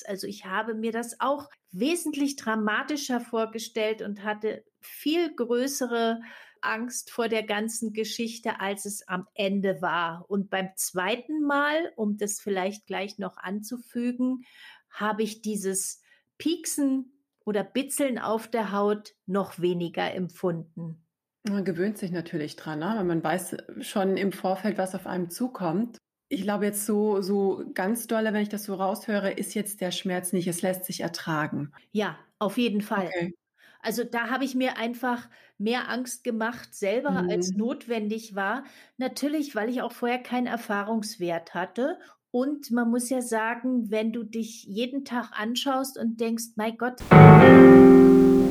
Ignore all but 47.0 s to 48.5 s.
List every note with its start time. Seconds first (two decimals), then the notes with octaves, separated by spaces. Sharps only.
47.11 G#1 A2 D#3 F#3 F#4
47.39 F3 G3 C4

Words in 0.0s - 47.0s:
Also ich habe mir das auch wesentlich dramatischer vorgestellt und hatte viel größere Angst vor der ganzen Geschichte, als es am Ende war. Und beim zweiten Mal, um das vielleicht gleich noch anzufügen, habe ich dieses Pieksen oder Bitzeln auf der Haut noch weniger empfunden. Man gewöhnt sich natürlich dran, ne? weil man weiß schon im Vorfeld, was auf einem zukommt. Ich glaube jetzt so, so ganz dolle, wenn ich das so raushöre, ist jetzt der Schmerz nicht. Es lässt sich ertragen. Ja, auf jeden Fall. Okay. Also da habe ich mir einfach mehr Angst gemacht selber, mhm. als notwendig war. Natürlich, weil ich auch vorher keinen Erfahrungswert hatte und man muss ja sagen, wenn du dich jeden Tag anschaust und denkst, mein Gott,